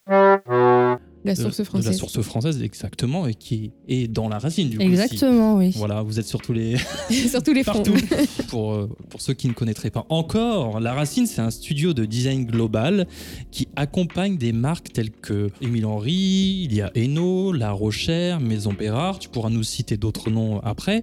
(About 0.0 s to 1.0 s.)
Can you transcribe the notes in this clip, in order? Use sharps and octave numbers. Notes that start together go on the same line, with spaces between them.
G3
B2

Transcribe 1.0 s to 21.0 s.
la source française. la source française, exactement, et qui est dans la racine du coup. Exactement, oui. Voilà, vous êtes sur tous les, sur tous les Partout. pour, euh, pour ceux qui ne connaîtraient pas encore, La Racine, c'est un studio de design global qui accompagne des marques telles que Émile Henry, il y a Eno, La Rochère, Maison Bérard, tu pourras nous citer d'autres noms après.